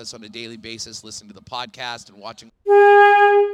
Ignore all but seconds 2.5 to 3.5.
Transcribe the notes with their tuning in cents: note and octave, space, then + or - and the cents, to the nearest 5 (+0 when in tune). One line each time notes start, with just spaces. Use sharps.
G#4 -30